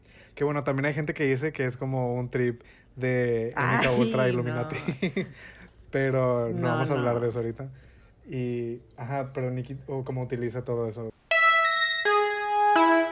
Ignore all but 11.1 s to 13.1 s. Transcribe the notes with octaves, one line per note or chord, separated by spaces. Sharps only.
E5
A#6
G#4
E4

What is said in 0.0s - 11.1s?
Que bueno, también hay gente que dice que es como un trip de MK Ultra no. Illuminati. pero no, No, vamos a hablar no. de eso ahorita. Y, ajá, pero Nicki o como utiliza todo eso.